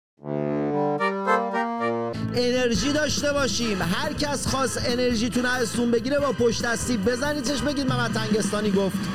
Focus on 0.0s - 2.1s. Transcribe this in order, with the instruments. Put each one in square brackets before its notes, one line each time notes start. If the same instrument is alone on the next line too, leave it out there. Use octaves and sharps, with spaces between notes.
[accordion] D2
D3
G3
[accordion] G3 [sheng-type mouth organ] A#4 D5
[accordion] A#3 [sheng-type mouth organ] A4 C5
[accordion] A#3 [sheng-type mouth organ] G4 A#4
[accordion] A#2 [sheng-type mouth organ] A#4 D5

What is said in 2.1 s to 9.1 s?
انرژی داشته باشیم. هر کس خواست انرژیتون ازتون بگیره با پشت دستی بزنیدش بگید محمد تنگستانی گفت